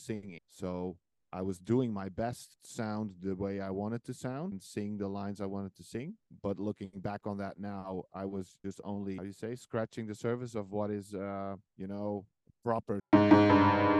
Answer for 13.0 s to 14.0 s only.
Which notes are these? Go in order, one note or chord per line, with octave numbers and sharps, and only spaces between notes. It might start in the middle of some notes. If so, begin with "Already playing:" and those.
G#2
G#2
G2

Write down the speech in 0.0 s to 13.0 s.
singing. So I was doing my best sound the way I wanted to sound and sing the lines I wanted to sing. But looking back on that now, I was just only, how you say, scratching the surface of what is, uh, you know, proper